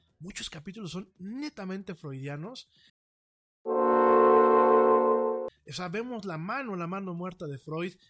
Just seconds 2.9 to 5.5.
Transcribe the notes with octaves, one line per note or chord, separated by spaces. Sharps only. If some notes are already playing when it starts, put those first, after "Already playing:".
A#3 D4 F#4 A4 C5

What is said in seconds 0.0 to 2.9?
Muchos capítulos son netamente freudianos.